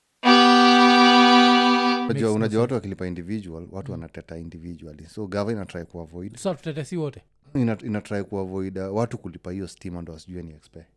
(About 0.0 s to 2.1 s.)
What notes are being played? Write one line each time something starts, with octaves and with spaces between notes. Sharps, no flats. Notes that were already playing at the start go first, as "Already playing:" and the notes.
B3 G4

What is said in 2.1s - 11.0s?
unajua unajua watu wakilipa individual watu wanateta individually. So gava inatrai kuavoid. Sa tutetesi wote? Ina, kuavoid uh, watu kulipa hiyo stima ndo wasijue ni expe.